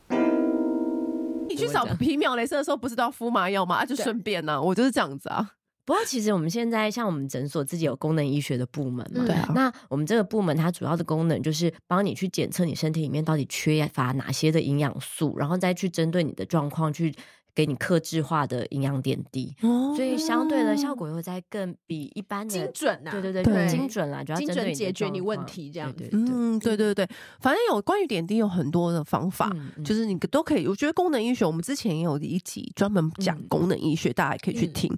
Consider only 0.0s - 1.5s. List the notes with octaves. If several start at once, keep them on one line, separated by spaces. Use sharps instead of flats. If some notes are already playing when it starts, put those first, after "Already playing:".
B3 C4 D#4 E4 G4 A#4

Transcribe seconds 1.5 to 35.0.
啊，你去扫皮秒雷射的时候，不是都要敷麻药吗？啊，就顺便呢，我就是这样子啊。不过，其实我们现在像我们诊所自己有功能医学的部门嘛，对啊。那我们这个部门它主要的功能就是帮你去检测你身体里面到底缺乏哪些的营养素，然后再去针对你的状况去。给你克制化的营养点滴，所以相对的效果又在更比一般的精准啊，对对对，更精准啦，主要精准解决你问题这样子。嗯，对对对，反正有关于点滴有很多的方法，就是你都可以。我觉得功能医学，我们之前也有一集专门讲功能医学，大家也可以去听。